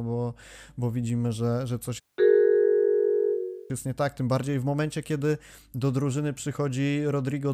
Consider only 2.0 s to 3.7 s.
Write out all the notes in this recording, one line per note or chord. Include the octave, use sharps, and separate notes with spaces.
F#4 G#4 A#4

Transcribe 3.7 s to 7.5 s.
jest nie tak. Tym bardziej w momencie, kiedy do drużyny przychodzi Rodrigo